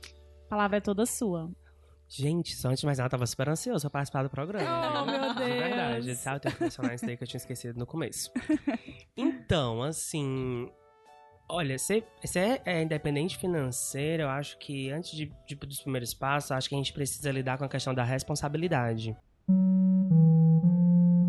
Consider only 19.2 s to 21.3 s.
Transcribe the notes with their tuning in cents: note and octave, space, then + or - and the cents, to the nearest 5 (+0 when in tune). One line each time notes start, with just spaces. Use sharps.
F#3 +25
E3 -30
F3 +5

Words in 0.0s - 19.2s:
A palavra é toda sua. Gente, só antes de mais nada, eu tava super ansioso pra participar do programa. Oh, meu verdade, Deus. tá? Eu tenho que mencionar isso daí que eu tinha esquecido no começo. Então, assim. Olha, ser, ser é, independente financeiro, eu acho que antes de, de, dos primeiros passos, acho que a gente precisa lidar com a questão da responsabilidade.